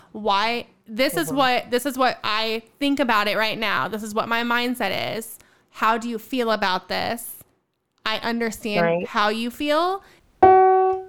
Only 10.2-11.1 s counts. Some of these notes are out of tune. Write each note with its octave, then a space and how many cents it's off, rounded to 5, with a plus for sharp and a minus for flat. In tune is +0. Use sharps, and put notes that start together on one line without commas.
F#4 +30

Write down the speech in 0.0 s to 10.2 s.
Why this is what this is what I think about it right now. This is what my mindset is. How do you feel about this? I understand Right. how you feel